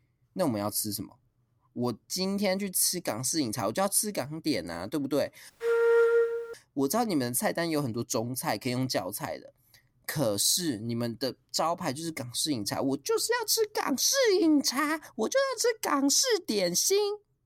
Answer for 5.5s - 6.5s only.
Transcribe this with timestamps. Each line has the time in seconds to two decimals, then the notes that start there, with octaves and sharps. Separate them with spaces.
5.62 A#4